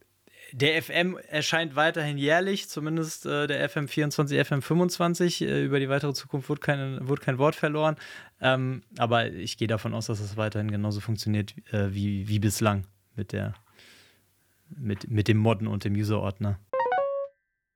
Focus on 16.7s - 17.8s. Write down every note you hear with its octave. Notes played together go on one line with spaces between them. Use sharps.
C5
A#5
B4
F#5
C#5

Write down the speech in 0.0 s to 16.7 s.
der FM erscheint weiterhin jährlich, zumindest äh, der FM24, FM25. Äh, über die weitere Zukunft wurde kein, wurde kein Wort verloren. Ähm, aber ich gehe davon aus, dass es weiterhin genauso funktioniert äh, wie, wie bislang mit, der, mit, mit dem Modden und dem User-Ordner.